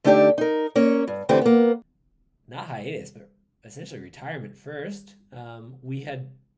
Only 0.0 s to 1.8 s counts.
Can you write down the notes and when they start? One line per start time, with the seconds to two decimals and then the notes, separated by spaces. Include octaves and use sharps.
0.04 D3 A3 D4 D#4 G4 D5
0.38 D#4 A#4
0.75 A#3 C#4 C#5
1.08 G2
1.29 D3 E3 A3 C4 G4
1.41 A#3 B3